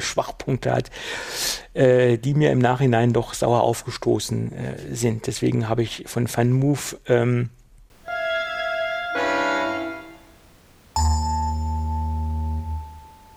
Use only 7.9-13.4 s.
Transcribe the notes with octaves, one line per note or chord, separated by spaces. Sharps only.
E5 F5 G#6
G2 C#4 E4 B4
D#2 A5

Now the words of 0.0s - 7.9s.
Schwachpunkte hat, äh, die mir im Nachhinein doch sauer aufgestoßen äh, sind. Deswegen habe ich von FunMove ähm,